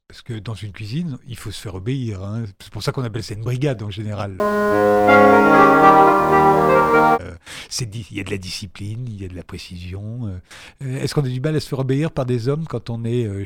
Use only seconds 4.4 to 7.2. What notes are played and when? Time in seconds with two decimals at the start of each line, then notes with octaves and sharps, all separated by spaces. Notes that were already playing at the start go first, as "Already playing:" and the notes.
Already playing: G#3
4.71 G#2
5.07 C#4 F5
5.32 A#4
5.44 D#3
5.52 G#4
5.57 G4
5.82 G3 G4
6.06 F4
6.18 D#2
6.31 G4
6.56 A#3
6.68 C5
6.74 A#4
6.93 D#3 A#4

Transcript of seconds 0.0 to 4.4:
Parce que dans une cuisine, il faut se faire obéir. hein. C'est pour ça qu'on appelle ça une brigade en général.